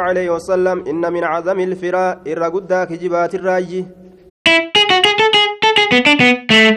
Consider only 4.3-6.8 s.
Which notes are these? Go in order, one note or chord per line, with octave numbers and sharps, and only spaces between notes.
E4
G#4
F#4
G#4
A4
G#4
A4
G#4
B3
D4
B3
A3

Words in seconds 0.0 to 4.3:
عليه وسلم إن من عظم الفراء الرغدا كجبات الراجي